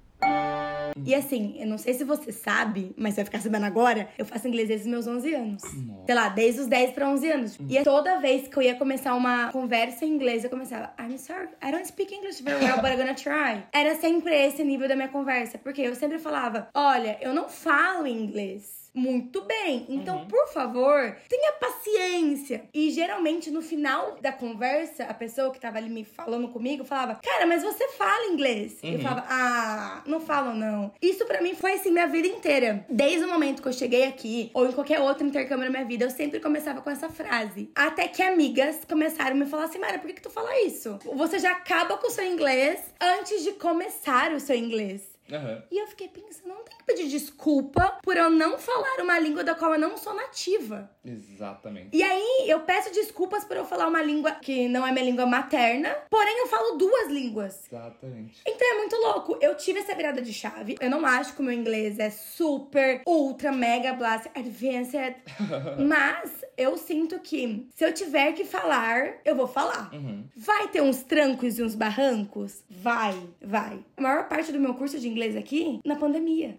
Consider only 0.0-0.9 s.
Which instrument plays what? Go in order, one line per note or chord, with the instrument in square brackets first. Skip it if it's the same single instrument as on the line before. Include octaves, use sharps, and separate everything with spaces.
[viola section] D3 D4 [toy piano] G5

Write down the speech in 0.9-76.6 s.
E assim, eu não sei se você sabe, mas você vai ficar sabendo agora, eu faço inglês desde os meus 11 anos. Sei lá, desde os 10 pra 11 anos. E toda vez que eu ia começar uma conversa em inglês, eu começava, I'm sorry, I don't speak English very well, but I'm gonna try. Era sempre esse nível da minha conversa, porque eu sempre falava, olha, eu não falo inglês. Muito bem, então por favor, tenha paciência. E geralmente no final da conversa, a pessoa que tava ali me falando comigo falava: Cara, mas você fala inglês? E eu falava: Ah, não falo não. Isso pra mim foi assim minha vida inteira. Desde o momento que eu cheguei aqui, ou em qualquer outro intercâmbio na minha vida, eu sempre começava com essa frase. Até que amigas começaram a me falar assim: Mara, por que, que tu fala isso? Você já acaba com o seu inglês antes de começar o seu inglês. Aham. E eu fiquei pensando, não tem que pedir desculpa por eu não falar uma língua da qual eu não sou nativa. Exatamente. E aí, eu peço desculpas por eu falar uma língua que não é minha língua materna, porém eu falo duas línguas. Exatamente. Então é muito louco. Eu tive essa virada de chave. Eu não acho que o meu inglês é super, ultra, mega, blast, advanced. mas eu sinto que se eu tiver que falar, eu vou falar. Uhum. Vai ter uns trancos e uns barrancos? Vai, vai. A maior parte do meu curso de inglês aqui na pandemia.